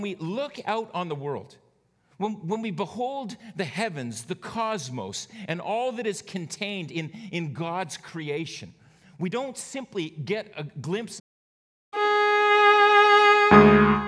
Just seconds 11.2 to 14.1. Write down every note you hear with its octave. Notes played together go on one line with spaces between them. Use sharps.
G#4
D2 G#3 D#6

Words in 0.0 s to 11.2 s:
we look out on the world, when, when we behold the heavens, the cosmos, and all that is contained in, in God's creation, we don't simply get a glimpse